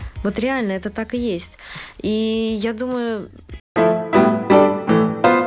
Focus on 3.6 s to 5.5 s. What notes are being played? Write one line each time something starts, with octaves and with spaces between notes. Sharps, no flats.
F3 A3 E4
A2 G3 B3 E4
G3 D4 A4 D5
A2 E3 A3
B3 F4 C5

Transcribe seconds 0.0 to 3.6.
Вот реально это так и есть. И я думаю,